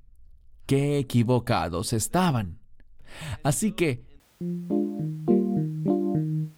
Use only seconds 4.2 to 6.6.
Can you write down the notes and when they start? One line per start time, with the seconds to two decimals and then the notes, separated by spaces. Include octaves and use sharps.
4.41 F3
4.70 G#3 D4 F4
4.99 D#3
5.28 G3 A#3 F4
5.57 D#3
5.86 G3 D4 F4
6.15 D#3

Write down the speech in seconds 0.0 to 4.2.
Qué equivocados estaban. Así que,